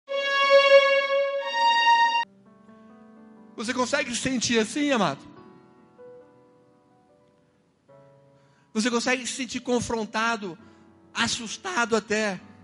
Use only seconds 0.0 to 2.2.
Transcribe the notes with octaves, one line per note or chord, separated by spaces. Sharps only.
C#5
A#5